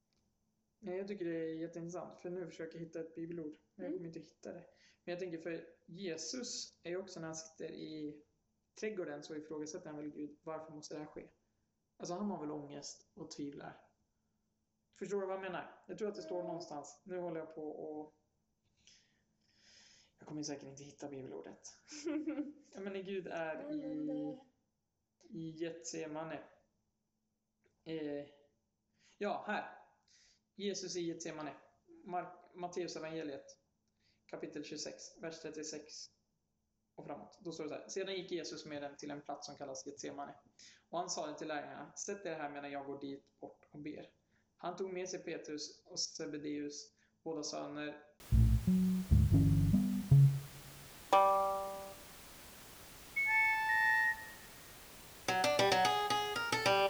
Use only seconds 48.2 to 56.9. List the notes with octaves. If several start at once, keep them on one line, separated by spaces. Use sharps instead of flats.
A#1 A2
F#3
D2 G#2
G1 D3 E3 C#4
G3 B3
C#3
G3
C#7
A5
A#6
F#3
D4
G3
F#3
G#4
G#4
A#4
A4
G3